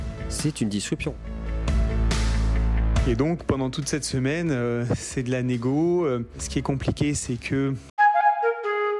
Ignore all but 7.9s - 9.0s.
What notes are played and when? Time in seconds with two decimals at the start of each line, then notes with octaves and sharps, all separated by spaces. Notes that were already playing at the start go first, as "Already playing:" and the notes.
7.98 G#5
8.14 F5
8.21 G#5
8.42 A#4
8.63 G#4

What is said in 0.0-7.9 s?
c'est une disruption. Et donc pendant toute cette semaine, euh, c'est de la négo. Euh, ce qui est compliqué, c'est que